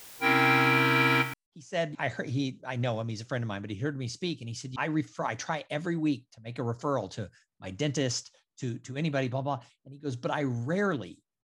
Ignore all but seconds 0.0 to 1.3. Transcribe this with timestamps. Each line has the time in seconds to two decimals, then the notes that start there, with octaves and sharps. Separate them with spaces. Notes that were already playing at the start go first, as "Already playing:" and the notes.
0.21 C3 C4 C#4 E4 A#4 G5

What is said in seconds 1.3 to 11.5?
he said i heard he i know him he's a friend of mine but he heard me speak and he said i refer i try every week to make a referral to my dentist to to anybody blah blah. And he goes but i rarely